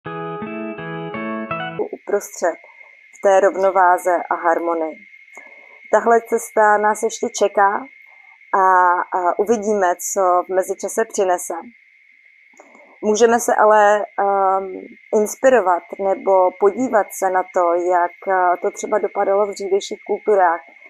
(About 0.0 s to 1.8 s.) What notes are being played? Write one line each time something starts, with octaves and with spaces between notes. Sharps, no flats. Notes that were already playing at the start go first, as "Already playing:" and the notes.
E3 G#4
A3 E4
E3 G#4
A3 E4 C#5
E3 E5
F#5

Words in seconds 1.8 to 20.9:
uprostřed, v té rovnováze a harmonii. Tahle cesta nás ještě čeká a, a uvidíme, co v mezičase přinese. Můžeme se ale um, inspirovat nebo podívat se na to, jak uh, to třeba dopadalo v dřívějších kulturách,